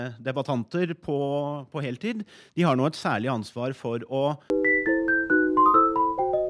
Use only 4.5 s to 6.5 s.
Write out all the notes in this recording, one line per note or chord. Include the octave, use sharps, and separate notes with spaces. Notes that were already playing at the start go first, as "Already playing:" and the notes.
Already playing: D#4 G4 B4
B6
E4 A4 C5 A6
G6
D#4 F#4 B4 F#6
C6
D#6
E4 A4 C5 E6
B5
F#4 C5 G5
D#5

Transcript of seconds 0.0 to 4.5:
debattanter på, på heltid, de har nå et særlig ansvar for å,